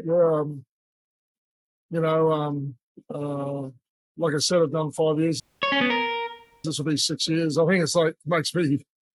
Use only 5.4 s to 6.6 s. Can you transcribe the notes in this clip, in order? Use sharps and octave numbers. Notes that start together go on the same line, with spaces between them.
C#5
C#4
B3
A#4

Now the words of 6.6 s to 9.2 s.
This will be six years. I think it's like makes me.